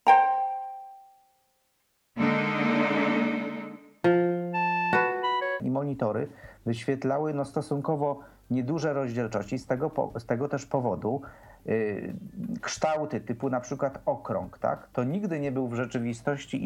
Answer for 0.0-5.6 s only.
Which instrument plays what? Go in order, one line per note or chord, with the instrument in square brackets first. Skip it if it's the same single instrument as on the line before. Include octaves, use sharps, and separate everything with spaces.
[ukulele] C5 G5 A#5
[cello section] D3 G#3 A#3 D4 D#4 A4
[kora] F3
[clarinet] A5
[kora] F#4 B4
[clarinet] B5
C#5